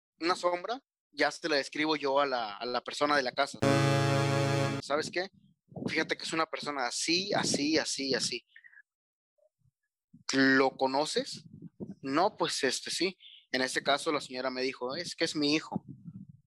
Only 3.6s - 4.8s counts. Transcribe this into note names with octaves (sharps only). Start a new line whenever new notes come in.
A2 C#3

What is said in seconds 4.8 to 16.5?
¿Sabes qué? fíjate que es una persona así, así, así, así. ¿Lo conoces? No, pues este sí. En este caso la señora me dijo, es que es mi hijo.